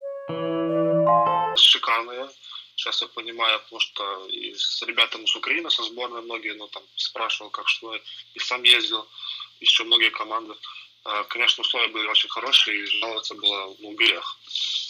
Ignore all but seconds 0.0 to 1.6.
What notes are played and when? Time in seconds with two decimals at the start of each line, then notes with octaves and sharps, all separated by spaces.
0.02 C#5
0.29 E3
0.67 D5
1.07 F5 G#5 C6
1.27 A4 C5